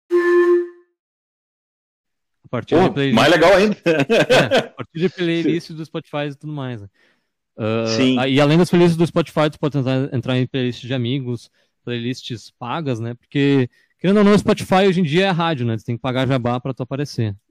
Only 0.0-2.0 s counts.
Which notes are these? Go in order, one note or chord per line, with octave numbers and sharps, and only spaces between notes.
F4